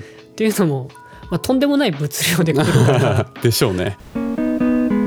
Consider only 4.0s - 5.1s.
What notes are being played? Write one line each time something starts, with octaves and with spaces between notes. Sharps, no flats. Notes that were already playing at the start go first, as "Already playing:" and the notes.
A#3 C#4
B3 D#4
B3 D#4
G#3 B3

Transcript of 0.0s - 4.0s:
っていうのも、まあ、とんでもない物量で来る。から、うんでしょうね。